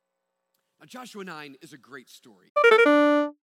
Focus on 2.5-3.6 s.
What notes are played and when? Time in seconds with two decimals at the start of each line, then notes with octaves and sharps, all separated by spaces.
2.56 D5
2.64 A#4
2.71 A4
2.78 A#4
2.86 D4